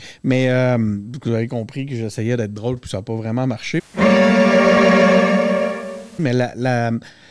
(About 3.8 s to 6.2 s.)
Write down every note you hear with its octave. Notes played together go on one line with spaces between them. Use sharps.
F#3 G3 A3 A#3 C#5 D5